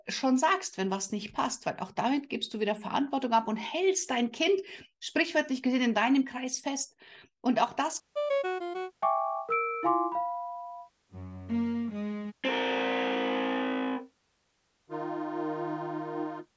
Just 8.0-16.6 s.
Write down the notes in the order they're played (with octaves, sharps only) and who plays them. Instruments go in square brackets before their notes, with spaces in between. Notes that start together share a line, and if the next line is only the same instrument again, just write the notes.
[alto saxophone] D5
C#5
F#4
F4
F#4
[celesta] E5 G5 G#5 C#6 D6
A#4 E6 D7
E4 F4 F5 G#5 C6 D6
F5 B5
[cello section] F#2
A#3
G#3
[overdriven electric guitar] C4 A#4
[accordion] D#3 D#4 F4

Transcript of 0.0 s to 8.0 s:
schon sagst, wenn was nicht passt, weil auch damit gibst du wieder Verantwortung ab und hältst dein Kind sprichwörtlich gesehen in deinem Kreis fest. Und auch das